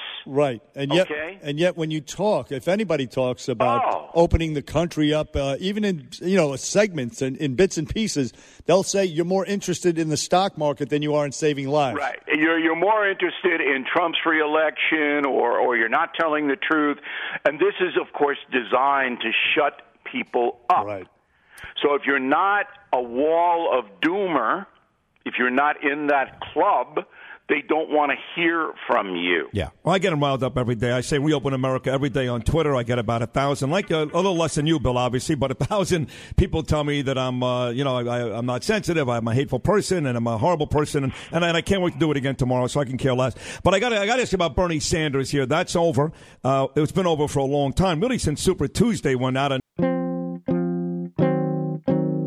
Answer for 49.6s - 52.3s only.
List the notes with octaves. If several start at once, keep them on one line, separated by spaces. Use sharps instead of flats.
F3 C4
F3 C4
D#3 F#3 C4
D#3 F#3 C4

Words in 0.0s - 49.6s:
right, and yet, Okay. and yet, when you talk, if anybody talks about Oh. opening the country up, uh, even in you know segments and in bits and pieces, they'll say you're more interested in the stock market than you are in saving lives. Right. You're you're more interested in Trump's reelection or or you're not telling the truth. And this is of course designed to shut people up. Right. So if you're not a wall of doomer, if you're not in that club, they don't want to hear from you. Yeah. Well, I get them riled up every day. I say reopen America every day on Twitter. I get about a thousand, like a, a little less than you, Bill, obviously, but a thousand people tell me that I'm, uh, you know, I, I'm not sensitive. I'm a hateful person and I'm a horrible person. And, and, I, and I can't wait to do it again tomorrow so I can care less. But I got I got to ask you about Bernie Sanders here. That's over. Uh, it's been over for a long time, really since Super Tuesday when out of